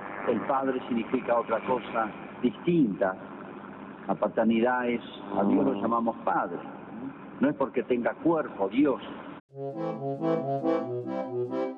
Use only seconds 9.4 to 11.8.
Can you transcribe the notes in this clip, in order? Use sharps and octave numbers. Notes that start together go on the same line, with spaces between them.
C#3
E3 A3 C4 E4
C#3
E3 A3 C4 E4
C#3
E3 A3 C4 E4
B2
G3 C4 E4
B2
G3 C4 E4